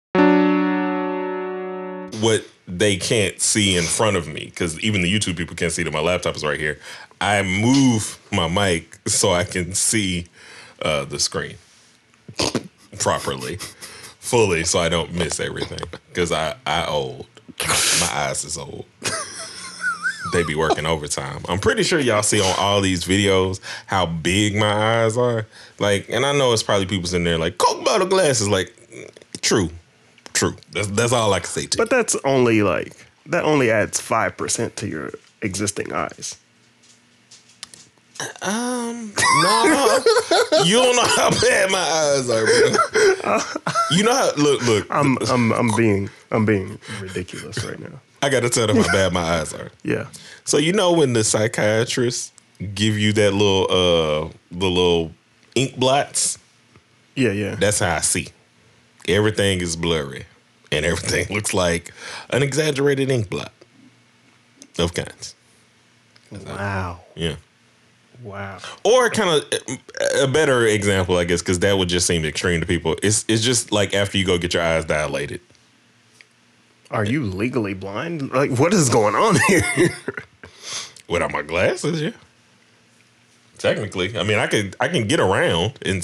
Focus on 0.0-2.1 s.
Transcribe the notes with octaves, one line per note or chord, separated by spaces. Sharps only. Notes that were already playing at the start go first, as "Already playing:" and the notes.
F#3 D4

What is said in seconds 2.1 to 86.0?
what they can't see in front of me, because even the YouTube people can't see that my laptop is right here. I move my mic so I can see uh, the screen properly, fully, so I don't miss everything. Because I I old, my eyes is old. They be working overtime. I'm pretty sure y'all see on all these videos how big my eyes are. Like, and I know it's probably people sitting there like Coke bottle glasses. Like, true, true. That's that's all I can say to you. But that's only like that only adds five percent to your existing eyes. Um no, no, you don't know how bad my eyes are, bro. You know how look, look. I'm I'm I'm being I'm being ridiculous right now. I got to tell them how bad my eyes are. Yeah. So you know when the psychiatrists give you that little uh the little ink blots, Yeah, yeah. that's how I see. Everything is blurry, and everything looks like an exaggerated ink blot of kinds. wow. Yeah. Wow. Or kind of a better example, I guess, because that would just seem extreme to people. It's it's just like after you go get your eyes dilated. Are you legally blind? Like what is going on here? without my glasses, yeah. Technically, I mean, I could I can get around and